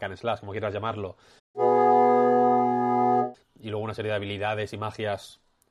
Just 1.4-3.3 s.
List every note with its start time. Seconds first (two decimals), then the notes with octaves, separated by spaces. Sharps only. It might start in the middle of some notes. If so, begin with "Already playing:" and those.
1.57 B2 B3 G#4